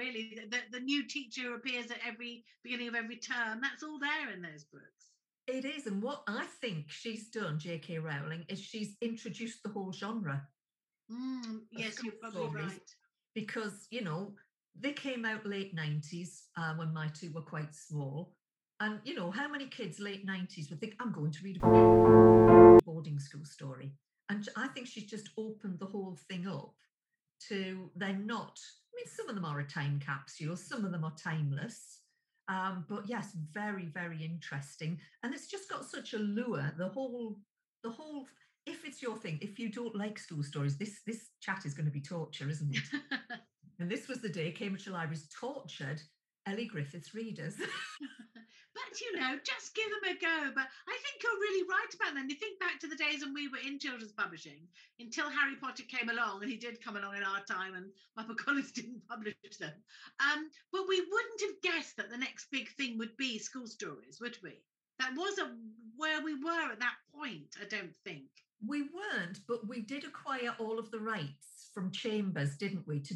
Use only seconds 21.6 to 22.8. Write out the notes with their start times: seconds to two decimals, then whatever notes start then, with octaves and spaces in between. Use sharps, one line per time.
21.63 A2 F3 A3
22.05 A2 F3 A3
22.48 A2 F3 A3 F4